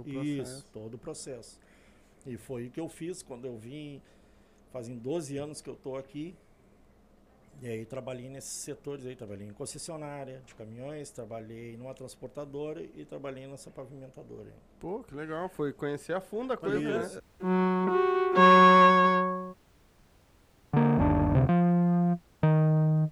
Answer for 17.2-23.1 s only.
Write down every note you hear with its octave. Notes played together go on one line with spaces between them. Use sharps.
F#3
F#4 G4
F#3 C#5
D3 A#3
G1 D#2 C#4 D4
E1 D2 C3
F3
D#3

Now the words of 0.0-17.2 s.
o processo. Isso, todo o processo. E foi o que eu fiz quando eu vim. Fazem 12 anos que eu estou aqui. E aí trabalhei nesses setores aí, trabalhei em concessionária de caminhões, trabalhei numa transportadora e trabalhei nessa pavimentadora. aí. Pô, que legal, foi conhecer a fundo a coisa, Isso.